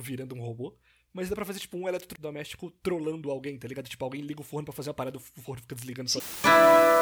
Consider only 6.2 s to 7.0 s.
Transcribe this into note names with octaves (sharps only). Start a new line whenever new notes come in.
E4 B4 D5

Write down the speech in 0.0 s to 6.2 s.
virando um robô, mas dá pra fazer, tipo, um eletrodoméstico trollando alguém, tá ligado? Tipo, alguém liga o forno pra fazer uma parada, o forno fica desligando Sim.